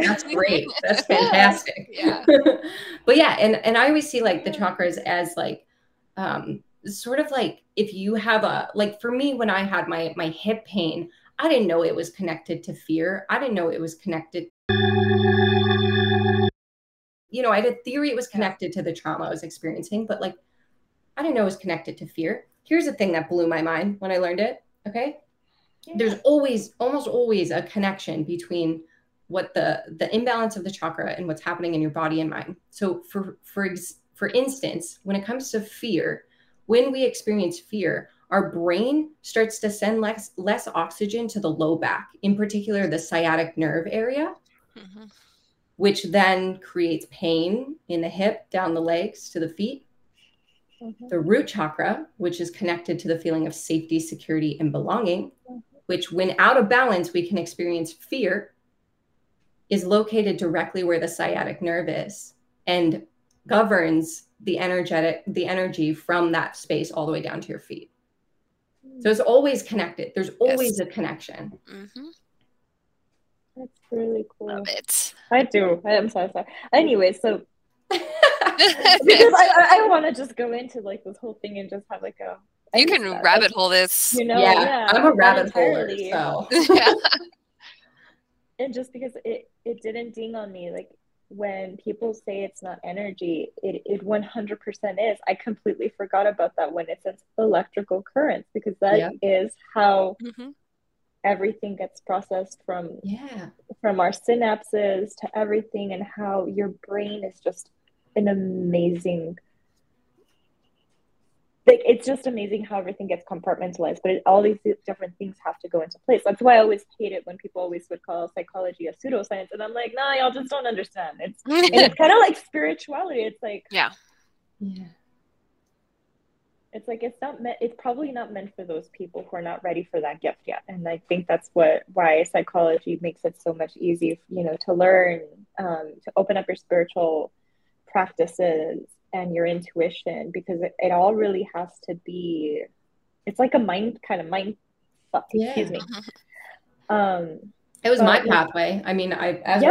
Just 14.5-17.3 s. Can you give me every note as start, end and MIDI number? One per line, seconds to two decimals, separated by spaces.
14.69 16.48 44
14.69 16.48 66
14.69 16.48 67
14.69 16.48 80
14.69 16.48 93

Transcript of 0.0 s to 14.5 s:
That's great. That's Yeah. fantastic. Yeah. but yeah, and and I always see like the chakras as like um sort of like if you have a like for me when I had my my hip pain, I didn't know it was connected to fear. I didn't know it was connected.